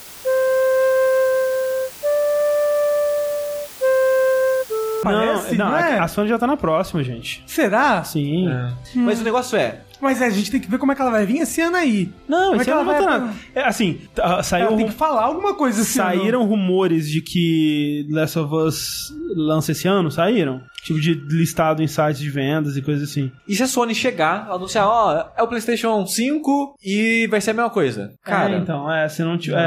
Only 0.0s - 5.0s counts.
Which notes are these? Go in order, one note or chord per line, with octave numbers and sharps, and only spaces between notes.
C5
D5
C5
A4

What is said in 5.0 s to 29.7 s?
Parece, não, não, não, é? a, a Sony já tá na próxima, gente. Será? Sim. É. Mas o negócio é, Mas é, a gente tem que ver como é que ela vai vir esse ano aí. Não, Como é que aí não ela vai ter nada. É, assim, tá, saiu, Ela tem que falar alguma coisa esse ano. saíram rumores de que Last of Us lança esse ano, saíram? Tipo de listado em sites de vendas e coisas assim. E se a Sony chegar, anunciar, ó, é o PlayStation 5 e vai ser a mesma coisa? Cara, é, então, é, se não tiver.